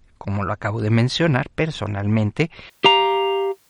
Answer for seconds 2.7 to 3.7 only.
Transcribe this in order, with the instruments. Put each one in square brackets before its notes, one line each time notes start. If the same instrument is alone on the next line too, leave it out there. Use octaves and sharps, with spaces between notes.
[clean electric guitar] G4 F5 A#5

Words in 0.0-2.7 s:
como lo acabo de mencionar personalmente,